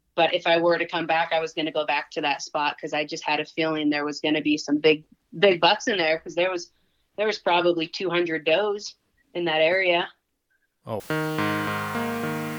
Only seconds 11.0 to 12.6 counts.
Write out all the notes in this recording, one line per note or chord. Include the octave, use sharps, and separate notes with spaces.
D#3
G#2
G#2
A#3
D#3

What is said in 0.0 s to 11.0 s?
but if I were to come back, I was going to go back to that spot because I just had a feeling there was going to be some big big bucks in there because there was there was probably 200 does in that area. Oh